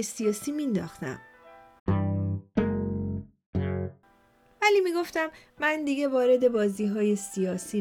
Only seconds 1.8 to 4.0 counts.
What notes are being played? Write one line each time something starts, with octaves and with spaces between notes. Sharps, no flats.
G2 E3 G3
F#1 G#3 A#3
F#2 C#3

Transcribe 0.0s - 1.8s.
سیاسی مینداختم.